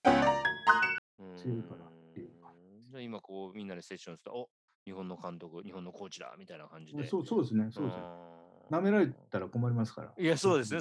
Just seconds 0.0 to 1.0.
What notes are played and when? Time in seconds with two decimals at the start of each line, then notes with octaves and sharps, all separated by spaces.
0.05 C#2 B3 C#4 F#5 G5
0.22 D5 A#5
0.45 G#6
0.67 A#5 C6 D#6 F#6
0.82 C#7 E7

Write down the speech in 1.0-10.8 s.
うん強いかなっていうかんじゃあ今こうみんなでセッションすると、お日本の監督、日本のコーチだみたいな感じで。そうそうですね。そうですね。あー舐められたら困りますから。いや、そうですね。